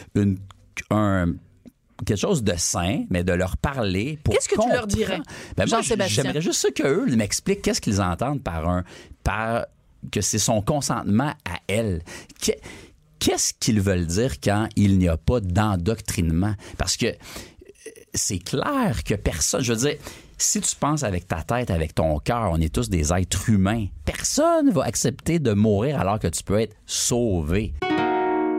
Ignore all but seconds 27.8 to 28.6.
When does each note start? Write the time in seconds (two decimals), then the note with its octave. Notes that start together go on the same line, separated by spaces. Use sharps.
27.82 F#4
27.90 D#4
27.98 A#3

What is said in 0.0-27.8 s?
une, un quelque chose de sain, mais de leur parler pour Qu'est-ce que tu leur dirais, Ben j'aimerais juste qu'eux m'expliquent qu'est-ce qu'ils entendent par un par que c'est son consentement à elle. Que- Qu'est-ce qu'ils veulent dire quand il n'y a pas d'endoctrinement? Parce que euh, c'est clair que personne, je veux dire, si tu penses avec ta tête, avec ton cœur, on est tous des êtres humains. Personne va accepter de mourir alors que tu peux être sauvé.